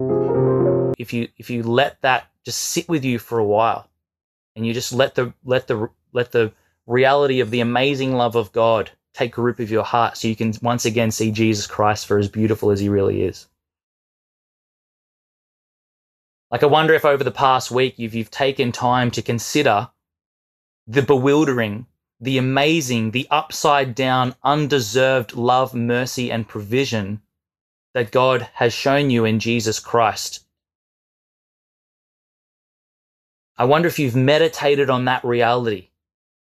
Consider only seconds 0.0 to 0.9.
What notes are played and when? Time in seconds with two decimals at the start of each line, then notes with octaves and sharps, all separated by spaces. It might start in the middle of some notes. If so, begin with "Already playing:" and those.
Already playing: C3
0.09 F3 G#4
0.28 A#4
0.34 C3
0.47 C5
0.59 F3
0.65 C#5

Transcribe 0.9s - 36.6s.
if you if you let that just sit with you for a while and you just let the let the let the reality of the amazing love of God take root of your heart so you can once again see Jesus Christ for as beautiful as he really is. Like I wonder if over the past week you've you've taken time to consider the bewildering, the amazing, the upside down, undeserved love, mercy, and provision that God has shown you in Jesus Christ. I wonder if you've meditated on that reality.